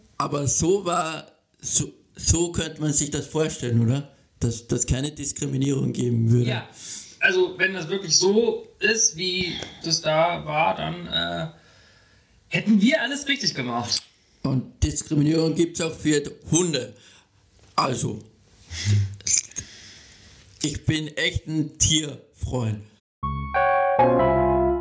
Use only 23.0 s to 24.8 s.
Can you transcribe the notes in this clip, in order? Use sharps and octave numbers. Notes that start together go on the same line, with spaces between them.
C#2 C#6
C#5 F#5 G5
B2 C#4 F4 C5 G#5
C2 E5 B5
F4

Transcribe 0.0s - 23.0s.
Aber so war, so, so könnte man sich das vorstellen, oder? Dass es keine Diskriminierung geben würde. Ja, also wenn das wirklich so ist, wie das da war, dann äh, hätten wir alles richtig gemacht. Und Diskriminierung gibt es auch für Hunde. Also, ich bin echt ein Tierfreund.